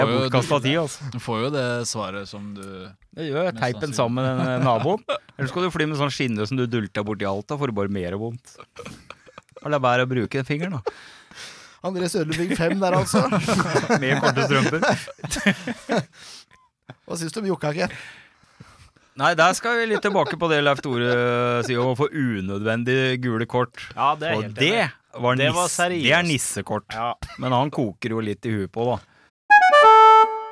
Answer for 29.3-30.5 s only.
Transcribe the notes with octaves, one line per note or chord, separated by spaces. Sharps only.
G#5
F#5
D5
A4